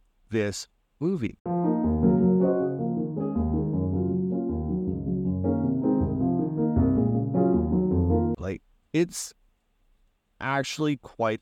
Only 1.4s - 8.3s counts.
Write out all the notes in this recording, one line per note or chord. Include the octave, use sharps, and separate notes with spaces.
F3
A#3 D#4
D#2
C#3 F#3 A#3
F#3
C#4 F#4 C5 D#5
C#3
F3 A#3
D#3
G#3 C#4 G#4
D#2
D#3 G#3
F#2
C#3 F#3 C#4 F4
F#3
A#3 C#4 F4
D#2
D#3 F#3
C#2
C#3 F#3
F#2
D#3 A#3 C#4 G#4
C3
D#3 G#3 C4 D#4
C2
C3 F3
D#3
A#3 D#4
C2
A#2 G#3
C#3
F#3 C#4 F4 G#4
D#2
D#3 F#3
F2
D#3 A#3 F4 A#4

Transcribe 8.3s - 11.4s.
Like, it's actually quite